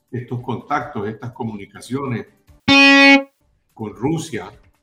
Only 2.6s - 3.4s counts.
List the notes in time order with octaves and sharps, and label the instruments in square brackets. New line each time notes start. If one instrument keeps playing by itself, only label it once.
[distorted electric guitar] C#4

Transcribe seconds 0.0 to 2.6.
estos contactos, estas comunicaciones